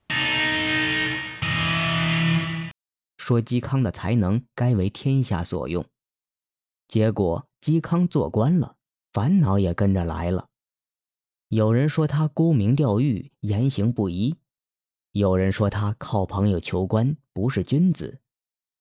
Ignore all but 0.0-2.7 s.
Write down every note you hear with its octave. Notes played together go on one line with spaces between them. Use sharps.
D#4 A4
E3 D#5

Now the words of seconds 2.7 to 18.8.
说嵇康的才能该为天下所用。结果嵇康做官了，烦恼也跟着来了。有人说他沽名钓誉，言行不一；有人说他靠朋友求官，不是君子。